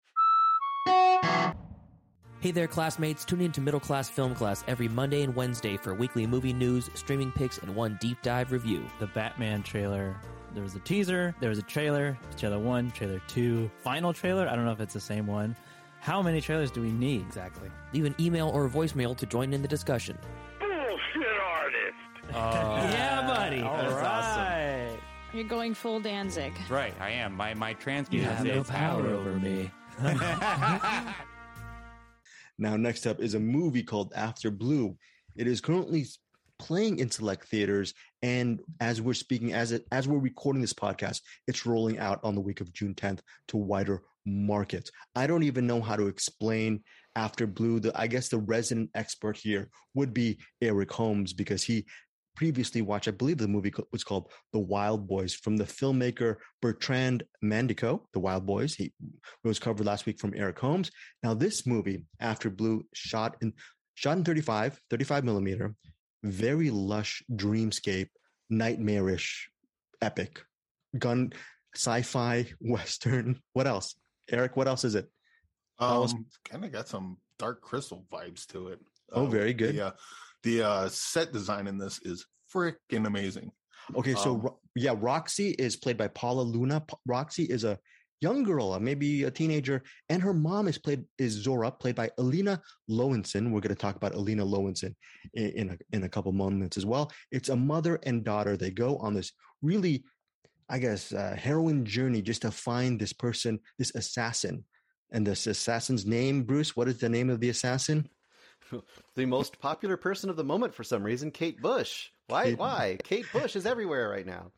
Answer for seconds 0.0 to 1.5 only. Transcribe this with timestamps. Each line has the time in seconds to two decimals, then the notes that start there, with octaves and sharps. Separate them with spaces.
0.16 E6
0.60 C#6
0.87 F#4
1.23 E3 F#3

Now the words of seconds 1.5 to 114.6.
Hey there, classmates. Tune in to Middle Class Film Class every Monday and Wednesday for weekly movie news, streaming picks, and one deep dive review. the Batman trailer. There was a teaser, there was a trailer, trailer one, trailer two, final trailer. I don't know if it's the same one. How many trailers do we need exactly? Leave an email or a voicemail to join in the discussion. Uh, yeah, buddy. all That's right. awesome. You're going full Danzig. Right, I am. My my trans You have no power over me. Now, next up is a movie called After Blue. It is currently playing in select theaters, and as we're speaking, as it, as we're recording this podcast, it's rolling out on the week of June 10th to wider markets. I don't even know how to explain After Blue. The I guess the resident expert here would be Eric Holmes because he previously watched, I believe the movie was called The Wild Boys from the filmmaker Bertrand Mandico, The Wild Boys. He was covered last week from Eric Holmes. Now, this movie, After Blue, shot in shot in 35, 35 millimeter, very lush dreamscape, nightmarish, epic, gun, sci-fi, western. What else? Eric, what else is it? Um, kind of got some dark crystal vibes to it. Oh, Uh, very good. Uh, the uh, set design in this is freaking amazing. Okay, so Um, yeah, Roxy is played by Paula Luna. Roxy is a young girl, uh, maybe a teenager, and her mom is played is Zora, played by Elina Löwensohn. We're going to talk about Elina Löwensohn in, in a in a couple moments as well. It's a mother and daughter. They go on this really, I guess, uh, heroine journey just to find this person, this assassin. And this assassin's name, Bruce. What is the name of the assassin? The most popular person of the moment for some reason, Kate Bush. Why? Kate- Why? Kate Bush is everywhere right now.